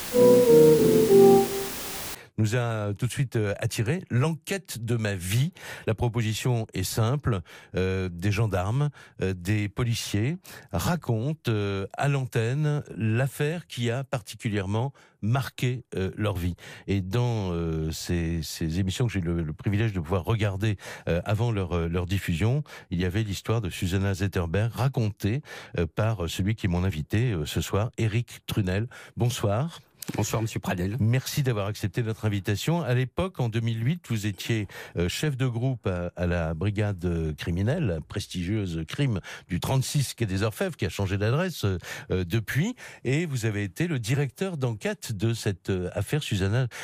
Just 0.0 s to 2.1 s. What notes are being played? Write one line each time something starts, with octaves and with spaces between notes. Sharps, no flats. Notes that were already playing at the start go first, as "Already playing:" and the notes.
B2 F#3 A3 C4 B4
F#2 D#3 F#3 A#3 A#4
E2 C3 F3 A#3 A4
C3 F3 A#3 G4